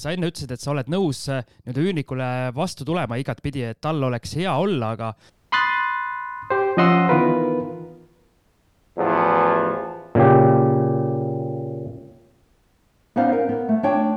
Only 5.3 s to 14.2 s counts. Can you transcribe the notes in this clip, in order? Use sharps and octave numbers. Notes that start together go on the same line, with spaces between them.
B5 C6 D#6 F#6 A6
G4 C5
F3 C#4 D#5 F#5 C6 E6
D#3 E3 B3 F4 A#4 B4
A1 E2 F3
A#2 C#3 G4
B3 C#4 D#4 C5 D5 F5
A#4
B3
A3
D4 C#5 G5